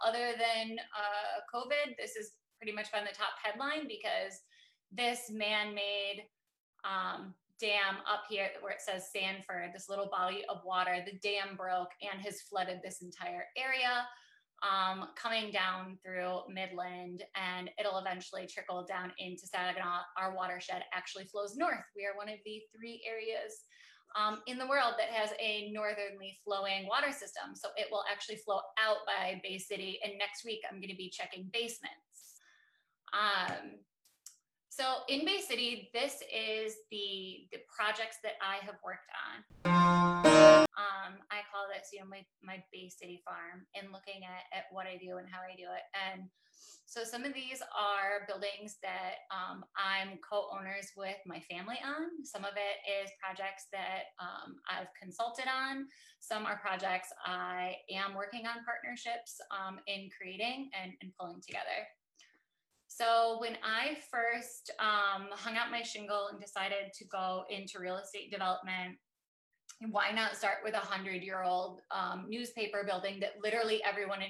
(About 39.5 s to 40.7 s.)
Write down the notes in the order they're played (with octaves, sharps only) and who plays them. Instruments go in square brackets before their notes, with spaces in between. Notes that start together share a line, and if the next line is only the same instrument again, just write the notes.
[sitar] F3
A#2 D#3 D#4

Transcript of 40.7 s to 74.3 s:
Um, I call this, you know, my, my Bay City farm and looking at, at what I do and how I do it. And so some of these are buildings that um, I'm co-owners with my family on. Some of it is projects that um, I've consulted on. Some are projects I am working on partnerships um, in creating and, and pulling together. So when I first um, hung out my shingle and decided to go into real estate development, why not start with a hundred year old um, newspaper building that literally everyone in